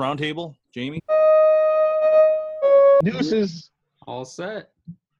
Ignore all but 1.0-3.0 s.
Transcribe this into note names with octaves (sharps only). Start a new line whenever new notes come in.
D#5
D#5
D#5
C#5